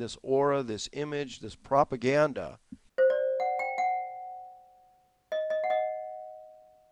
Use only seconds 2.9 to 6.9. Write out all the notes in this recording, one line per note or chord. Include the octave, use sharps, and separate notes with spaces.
C5
D5
F#5
G5
F#5
D#5
D#5
F#5
D#5